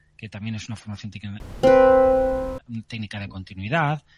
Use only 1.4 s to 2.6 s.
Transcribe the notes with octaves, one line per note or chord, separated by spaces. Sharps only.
C4 B4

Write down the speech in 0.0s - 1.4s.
que también es una formación